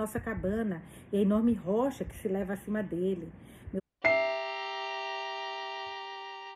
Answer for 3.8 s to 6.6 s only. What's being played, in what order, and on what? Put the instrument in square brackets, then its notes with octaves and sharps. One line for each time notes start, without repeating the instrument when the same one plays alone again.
[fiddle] G4 A#5 [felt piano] E5 C7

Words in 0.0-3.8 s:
nossa cabana e a enorme rocha que se leva acima dele. Meu